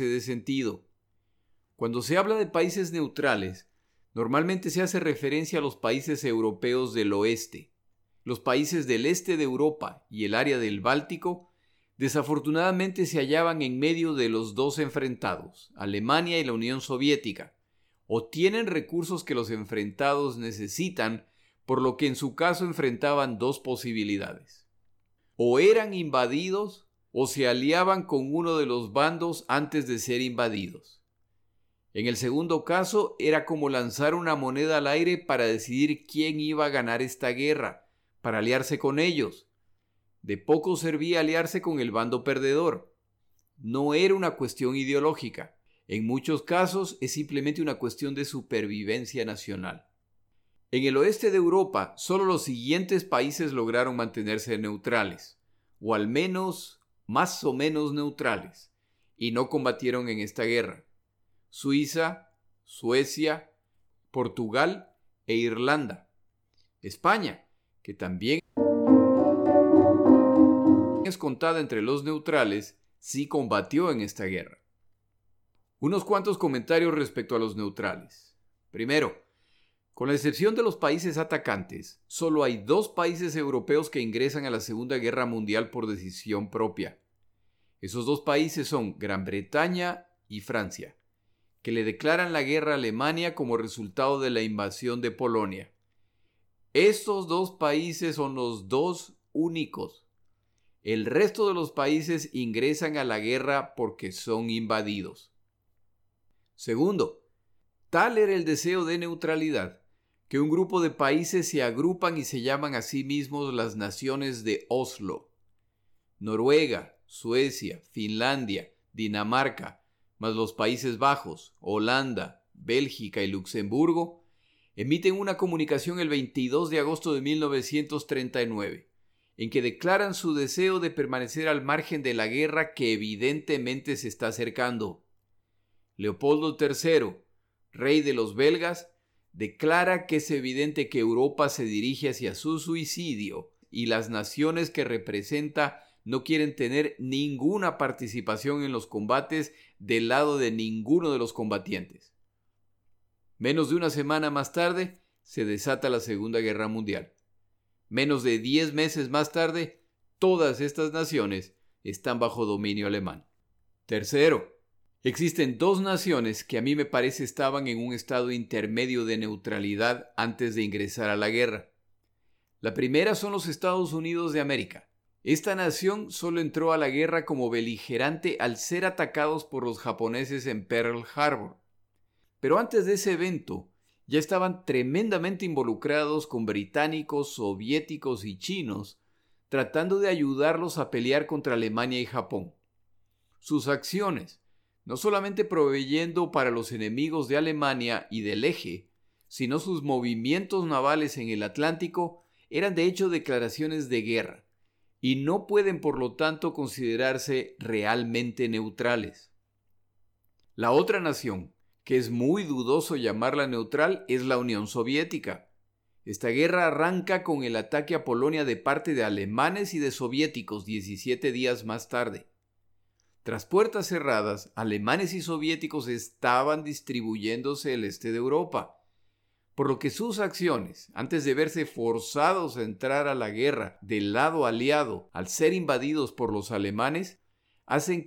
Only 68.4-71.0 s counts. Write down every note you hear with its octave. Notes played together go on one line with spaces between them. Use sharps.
A#3 D4
A#2 C4 D#4
D4 F#4
D4 F#4
D#4
A#2 D4 F#4
C4 D#4
C4 D#4
A#2 C4 D#4